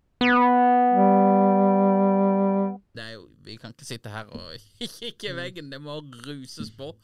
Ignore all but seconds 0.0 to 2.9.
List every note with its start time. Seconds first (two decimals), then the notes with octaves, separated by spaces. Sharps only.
0.21 B3
0.90 G3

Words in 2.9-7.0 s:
Det er jo, Vi kan ikke sitte her og kikke i veggen, det må ruses på.